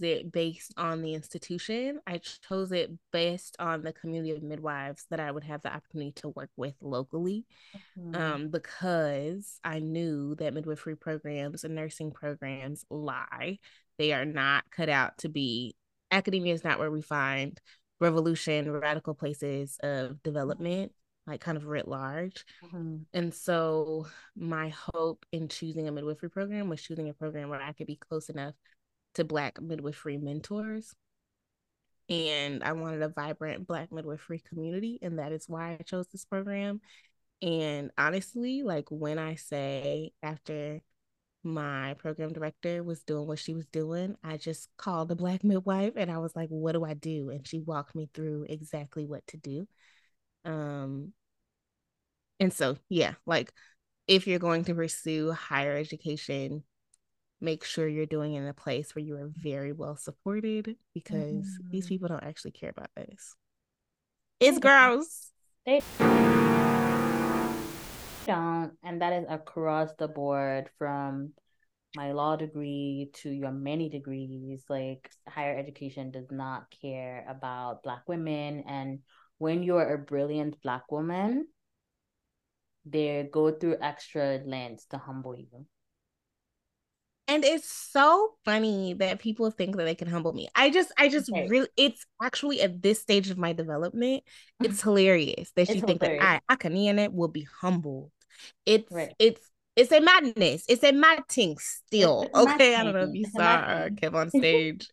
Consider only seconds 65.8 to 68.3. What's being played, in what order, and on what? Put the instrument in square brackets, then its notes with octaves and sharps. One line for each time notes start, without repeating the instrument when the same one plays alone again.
[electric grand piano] A2 D3 E3 F3 G3 A#3